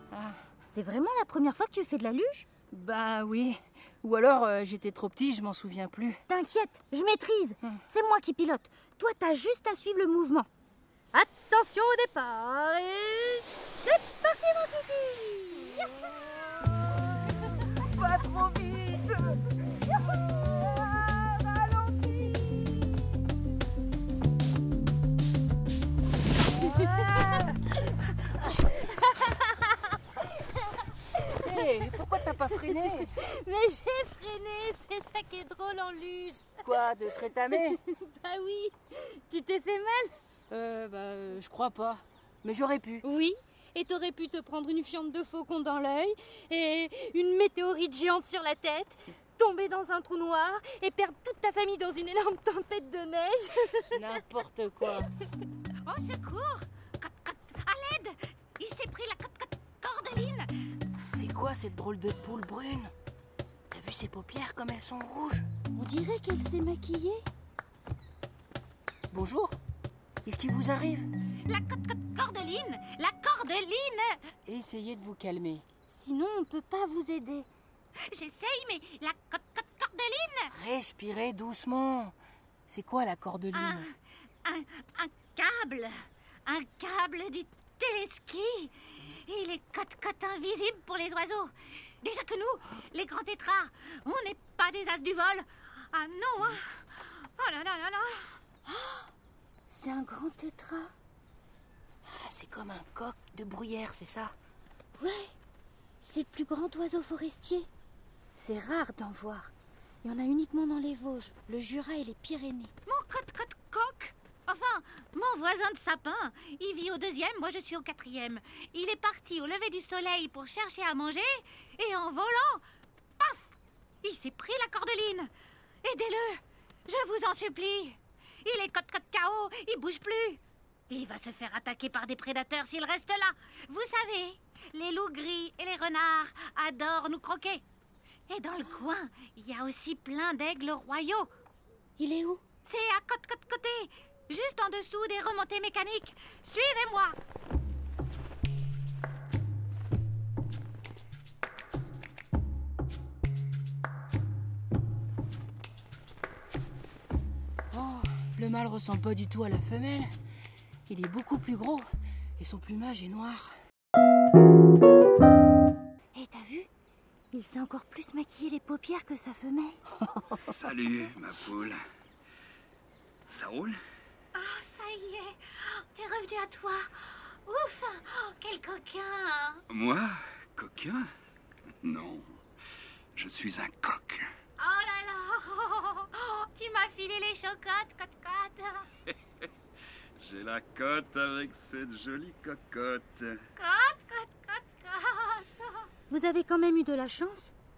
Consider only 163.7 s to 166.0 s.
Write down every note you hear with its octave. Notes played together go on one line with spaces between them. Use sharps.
B3 E5 F5
E3 C#4 F4 F#4 G#4 A#4
B3 F4 A4 A#4 C#5
G4 B4
E2 G2 C4 D4 D#5 G5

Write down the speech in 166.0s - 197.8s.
Eh, t'as vu? Il s'est encore plus maquillé les paupières que sa femelle. Salut, ma poule. Ça roule? T'es revenu à toi. Ouf, oh, quel coquin. Moi Coquin? Non. Je suis un coq. Oh là là, oh, tu m'as filé les chocottes, cote cote. J'ai la cote avec cette jolie cocotte. Cote cote cote cote. Vous avez quand même eu de la chance.